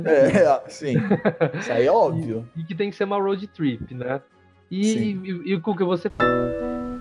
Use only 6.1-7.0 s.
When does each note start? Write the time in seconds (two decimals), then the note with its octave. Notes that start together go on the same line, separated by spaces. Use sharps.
6.20 B2 E4 B4 D5 E6 A6
6.61 B3